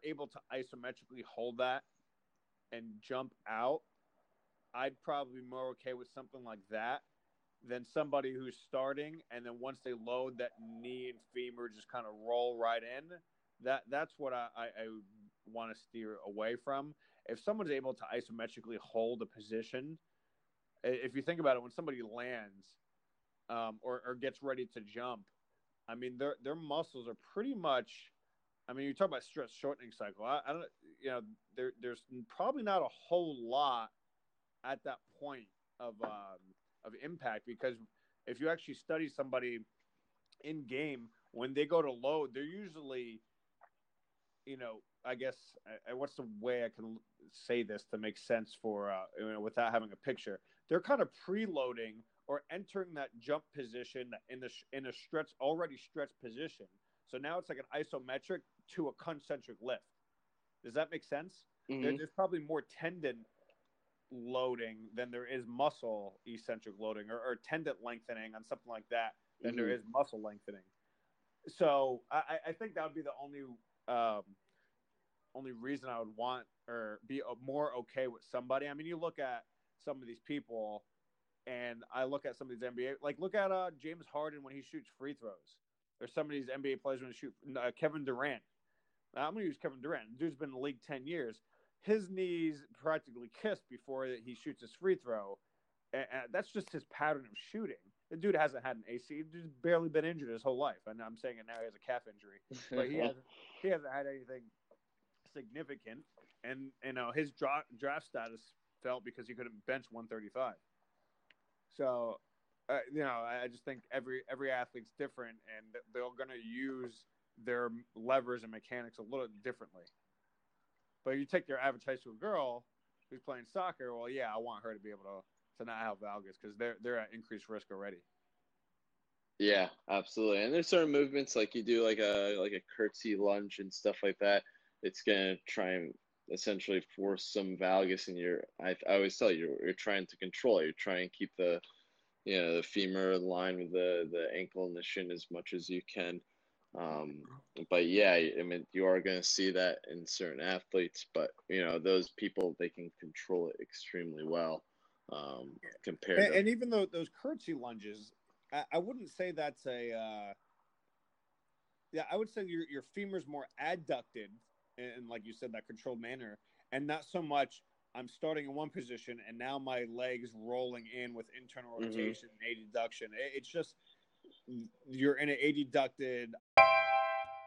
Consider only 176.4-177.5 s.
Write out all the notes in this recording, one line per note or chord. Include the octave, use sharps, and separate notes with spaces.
E5 G5 C6 D7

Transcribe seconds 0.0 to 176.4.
able to isometrically hold that and jump out. I'd probably be more okay with something like that than somebody who's starting and then once they load that knee and femur just kind of roll right in. That that's what I, I, I want to steer away from. If someone's able to isometrically hold a position, if you think about it, when somebody lands um, or, or gets ready to jump, I mean their their muscles are pretty much. I mean, you talk about stretch shortening cycle. I, I don't, you know, there there's probably not a whole lot at that point of um, of impact because if you actually study somebody in game when they go to load, they're usually, you know, I guess what's the way I can say this to make sense for uh, you know, without having a picture? They're kind of preloading or entering that jump position in the in a stretch already stretched position. So now it's like an isometric to a concentric lift. Does that make sense? Mm-hmm. There, there's probably more tendon loading than there is muscle eccentric loading or, or tendon lengthening on something like that than mm-hmm. there is muscle lengthening. So I, I think that would be the only um, only reason I would want or be more okay with somebody. I mean, you look at some of these people, and I look at some of these NBA, like look at uh, James Harden when he shoots free throws, or some of these NBA players when they shoot. Uh, Kevin Durant. I'm going to use Kevin Durant. The dude's been in the league ten years. His knees practically kiss before he shoots his free throw, and, that's just his pattern of shooting. The dude hasn't had an AC. He's barely been injured his whole life. And I'm saying it now. He has a calf injury, but he hasn't. He hasn't had anything significant, and you know his draft draft status felt because he couldn't bench 135. So, uh, you know, I just think every every athlete's different, and they're going to use their levers and mechanics a little differently. But you take your average high school girl who's playing soccer, well, yeah, I want her to be able to to not have valgus because they're they're at increased risk already. Yeah, absolutely. And there's certain movements like you do like a like a curtsy lunge and stuff like that it's to try and essentially force some valgus in your I, I always tell you you're, trying to control it. you're trying to keep the you know the femur in line with the the ankle and the shin as much as you can um, but yeah i mean you are going to see that in certain athletes but you know those people they can control it extremely well um, compared and, to... and even though those curtsy lunges I, I wouldn't say that's a uh, yeah i would say your, your femur's more adducted and like you said, that controlled manner, and not so much I'm starting in one position and now my legs rolling in with internal mm-hmm. rotation mm-hmm. and adduction. It's just you're in an adducted